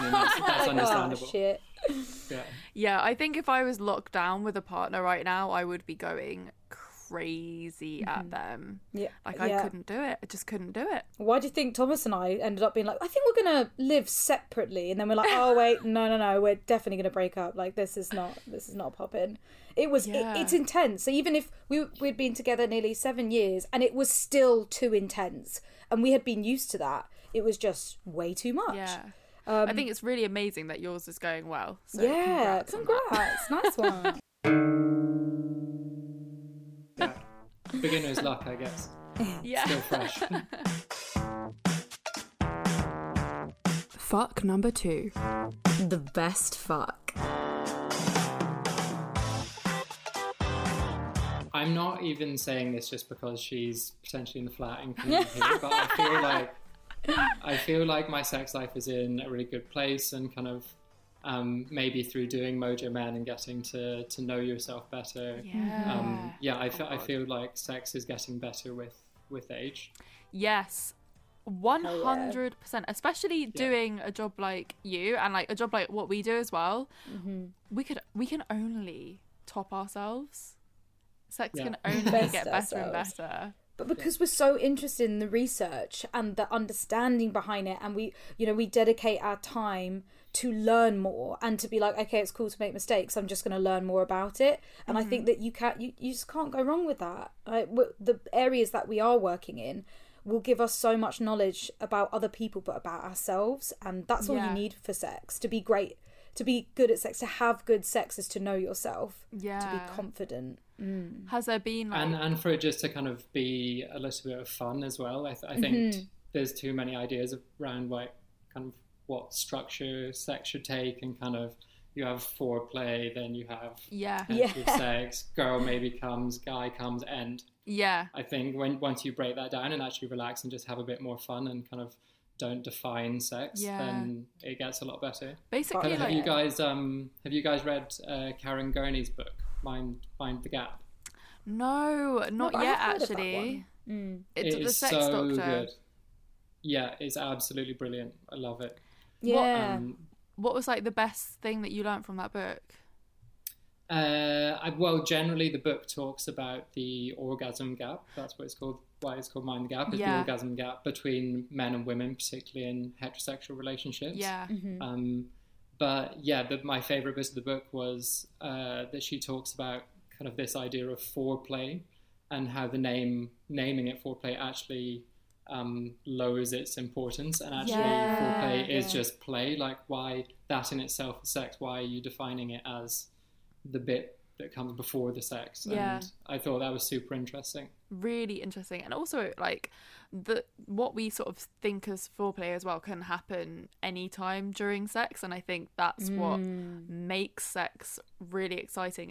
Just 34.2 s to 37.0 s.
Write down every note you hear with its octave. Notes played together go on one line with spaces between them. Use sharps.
D3 D#3